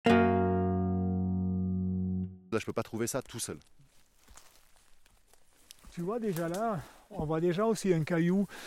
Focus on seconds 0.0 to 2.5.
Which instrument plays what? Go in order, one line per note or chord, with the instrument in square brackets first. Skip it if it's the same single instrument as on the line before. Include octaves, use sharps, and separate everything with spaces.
[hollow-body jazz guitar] F#2 A#3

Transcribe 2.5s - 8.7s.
Là, je ne peux pas trouver ça tout seul. Tu vois déjà là, on voit déjà aussi un caillou,